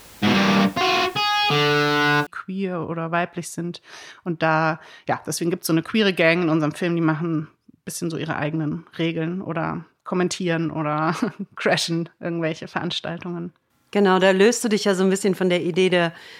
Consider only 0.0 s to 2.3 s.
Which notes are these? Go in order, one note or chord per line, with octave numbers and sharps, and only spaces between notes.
G#2 B2
G2 A#3
F4 F#4
G#4
D3